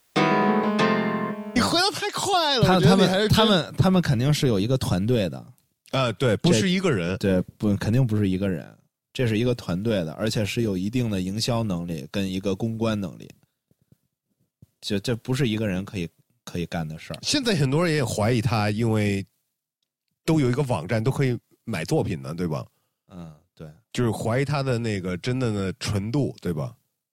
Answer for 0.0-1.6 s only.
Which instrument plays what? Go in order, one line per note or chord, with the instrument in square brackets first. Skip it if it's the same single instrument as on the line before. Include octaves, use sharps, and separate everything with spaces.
[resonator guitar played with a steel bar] D#3 F#3 B3 E4 [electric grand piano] G3
[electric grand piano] G#3
G#3
A3
G#3
[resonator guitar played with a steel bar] F2 C3 F3 A3 C4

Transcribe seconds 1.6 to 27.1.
你回答太快了。他他们还是他们他们肯定是有一个团队的，呃，对，不是一个人。对，不肯定不是一个人，这是一个团队的，而且是有一定的营销能力跟一个公关能力，这这不是一个人可以可以干的事儿。现在很多人也怀疑他，因为都有一个网站都可以买作品的，对吧？嗯，对，就是怀疑他的那个真的的纯度，对吧？